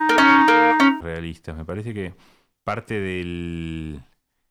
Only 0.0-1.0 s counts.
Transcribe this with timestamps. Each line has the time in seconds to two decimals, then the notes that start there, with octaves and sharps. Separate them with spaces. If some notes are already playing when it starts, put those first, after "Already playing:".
Already playing: D#4
0.09 A#3
0.18 C#4
0.48 A#3
0.80 C#4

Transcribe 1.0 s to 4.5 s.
realistas. Me parece que parte del,